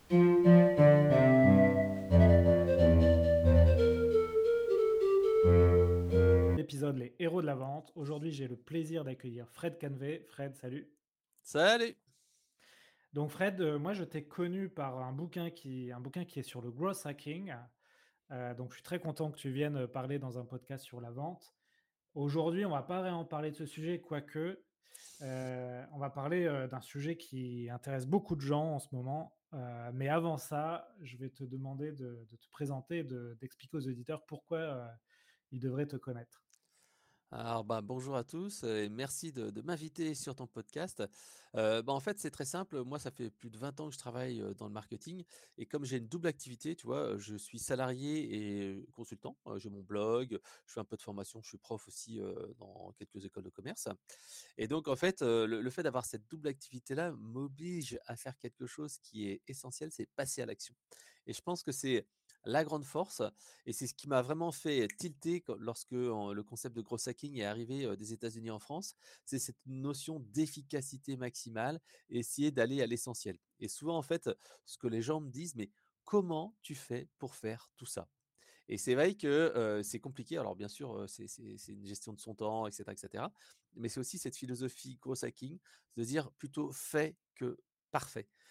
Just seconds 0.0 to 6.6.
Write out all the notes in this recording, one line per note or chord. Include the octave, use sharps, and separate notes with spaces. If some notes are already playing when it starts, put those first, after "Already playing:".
F3 F4
F3 D5
D3 D5
C3 E5
G2
F2 D5
E5
D5
F2 D5
C5
E2 D5
D5
D5
E2 C5
D5
C5
A#4
A4
A#4
G4
A4
G4
A4
F2
F2 A#4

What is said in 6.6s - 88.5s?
épisode Les Héros de la Vente. Aujourd'hui, j'ai le plaisir d'accueillir Fred Canvé. Fred, salut. Salut. Donc Fred, euh, moi je t'ai connu par un bouquin qui, un bouquin qui est sur le growth hacking. Euh, donc je suis très content que tu viennes parler dans un podcast sur la vente. Aujourd'hui, on va pas vraiment parler de ce sujet, quoique euh, on va parler d'un sujet qui intéresse beaucoup de gens en ce moment. Euh, mais avant ça, je vais te demander de, te présenter, d'expliquer aux auditeurs pourquoi ils devraient te connaître. Alors, bah, bonjour à tous et merci de, m'inviter sur ton podcast. bah, en fait, c'est très simple. Moi, ça fait plus de 20 ans que je travaille dans le marketing et comme j'ai une double activité, tu vois, je suis salarié et consultant. J'ai mon blog, je fais un peu de formation, je suis prof aussi dans quelques écoles de commerce. Et donc, en fait, le, fait d'avoir cette double activité-là m'oblige à faire quelque chose qui est essentiel, c'est passer à l'action. Et je pense que c'est la grande force. Et c'est ce qui m'a vraiment fait tilter lorsque le concept de gros hacking est arrivé des États-Unis en France. C'est cette notion d'efficacité maximale, essayer d'aller à l'essentiel. Et souvent, en fait, ce que les gens me disent, mais comment tu fais pour faire tout ça? et c'est vrai que c'est compliqué. Alors, bien sûr, c'est une gestion de son temps, etc. etc. mais c'est aussi cette philosophie gros hacking de dire plutôt fait que parfait,